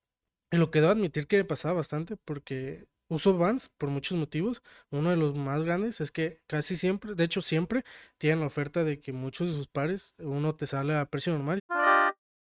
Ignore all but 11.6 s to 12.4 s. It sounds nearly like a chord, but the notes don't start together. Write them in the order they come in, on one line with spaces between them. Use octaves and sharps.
F4 D4 D5 D#5 G4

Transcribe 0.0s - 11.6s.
Y lo que debo admitir que me pasaba bastante, porque uso Vans por muchos motivos. Uno de los más grandes es que casi siempre, de hecho siempre, tienen la oferta de que muchos de sus pares, uno te sale a precio normal